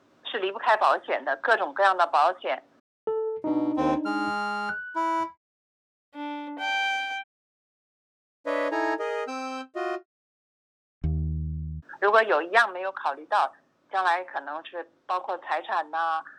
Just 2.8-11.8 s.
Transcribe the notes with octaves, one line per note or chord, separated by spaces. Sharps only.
A4
B2 D4 D#4
D#2 C4
G#3 F6
F#6
E4
D4
G5
D4 B4 C#5 D#5 E5
D#4 E4 A4 G#5 A#5
G#4 A#4 D#5
C4 G5 E6 G6
F4 F#4 D#5
D#2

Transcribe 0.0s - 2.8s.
是离不开保险的，各种各样的保险。